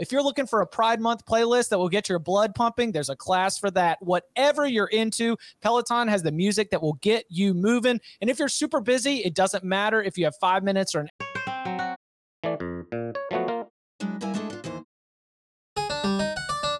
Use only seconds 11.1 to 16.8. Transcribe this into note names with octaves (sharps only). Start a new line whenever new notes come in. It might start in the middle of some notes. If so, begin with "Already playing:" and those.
C#5
C5
C4
F#3
F#4
E3 A3 D5
F2
A#2
C#5
F3 F#3 A3 B3 F#4
A#3 F4 A#4
F#3 G#3 D4 E4
G3 A#3 E4 A#4 E5 G#5
G#3 A3 D4 E4 G#4 A4
D4 F4
D#2 E3 A#3 C5
G#4
D4
G3
D#4
F#5
D5
D4